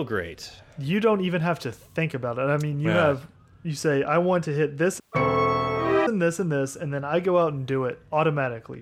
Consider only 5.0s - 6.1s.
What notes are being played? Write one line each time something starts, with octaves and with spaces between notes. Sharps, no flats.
E1 C4 A4 E5 C#6 C#7
E4 G4 D#5